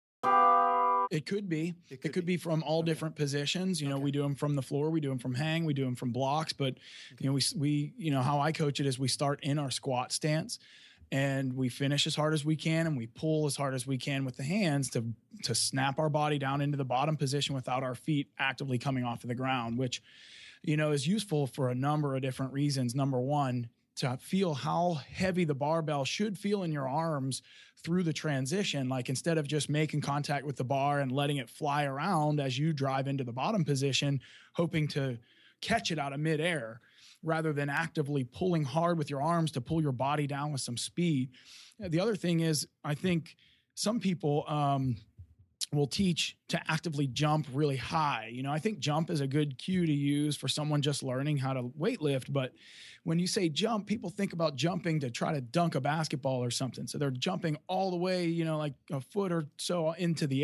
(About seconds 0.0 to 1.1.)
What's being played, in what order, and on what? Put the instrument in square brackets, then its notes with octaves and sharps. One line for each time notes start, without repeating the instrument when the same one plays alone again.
[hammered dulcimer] B3 G4 F5